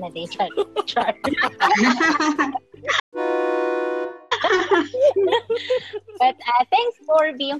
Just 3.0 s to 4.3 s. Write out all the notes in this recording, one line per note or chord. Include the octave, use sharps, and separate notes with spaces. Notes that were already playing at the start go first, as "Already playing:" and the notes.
D#4 F4 F#4 B4